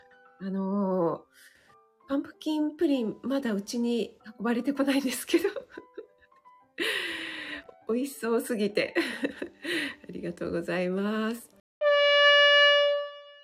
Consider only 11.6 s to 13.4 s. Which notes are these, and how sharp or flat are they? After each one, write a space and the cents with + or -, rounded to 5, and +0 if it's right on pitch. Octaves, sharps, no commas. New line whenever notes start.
D5 -30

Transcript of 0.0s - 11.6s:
あのー、パンプキンプリン、まだうちに運ばれてこないんですけど。美味しそうすぎて。ありがとうございます。